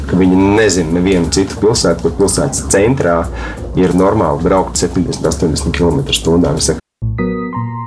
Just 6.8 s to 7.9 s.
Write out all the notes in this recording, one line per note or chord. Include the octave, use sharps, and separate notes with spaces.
A#1 A2
F#3 B3 A#4 D#6 B6
A#2 A#5 C6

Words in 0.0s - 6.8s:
Ka viņi nezina nevienu citu pilsētu, kur pilsētas centrā ir normāli braukt 70, 80 km/h.